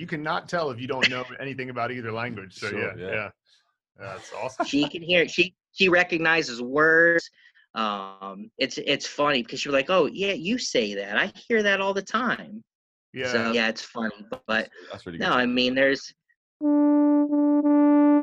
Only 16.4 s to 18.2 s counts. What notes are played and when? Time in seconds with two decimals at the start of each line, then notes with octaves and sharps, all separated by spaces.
16.63 D4
17.30 D4
17.63 D4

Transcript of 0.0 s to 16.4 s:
You cannot tell if you don't know anything about either language. So sure, yeah, yeah, yeah, that's awesome. She can hear. She she recognizes words. Um, it's it's funny because you're like, oh yeah, you say that. I hear that all the time. Yeah. So yeah, it's funny, but that's really no, I mean, there's